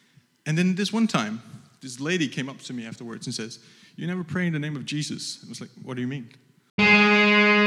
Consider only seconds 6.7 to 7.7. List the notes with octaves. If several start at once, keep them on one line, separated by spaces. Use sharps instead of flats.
G#3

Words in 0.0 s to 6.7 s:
And then this one time, this lady came up to me afterwards and says, You never pray in the name of Jesus. I was like, What do you mean?